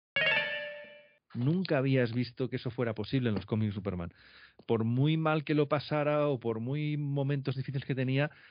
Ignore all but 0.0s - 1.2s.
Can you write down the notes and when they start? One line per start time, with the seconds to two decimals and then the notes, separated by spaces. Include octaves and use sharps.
0.16 C#5
0.21 D#5
0.26 C#5
0.31 A5
0.36 D5